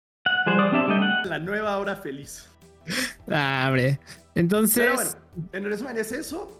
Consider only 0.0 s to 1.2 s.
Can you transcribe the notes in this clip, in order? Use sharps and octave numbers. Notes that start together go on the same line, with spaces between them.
F#5
F3 G3 G#4 C5
D5 D6 D#6
C4 D4 G4 E5 A5
G3 A3 A4 D#5 G5
F#5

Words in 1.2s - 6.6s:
la nueva hora feliz. Ah, hombre. Entonces. Pero bueno, en resumen es eso,